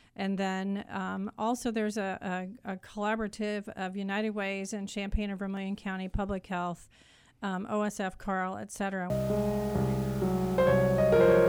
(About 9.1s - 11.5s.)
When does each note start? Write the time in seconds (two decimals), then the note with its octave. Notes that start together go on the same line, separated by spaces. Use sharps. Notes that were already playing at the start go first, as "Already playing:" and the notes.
Already playing: C2 D#5
9.30 G#3
9.75 C2
10.22 F#3
10.58 C5
10.67 C2 C#5
10.98 D#5
11.12 F3 A#4
11.21 C5
11.29 C#5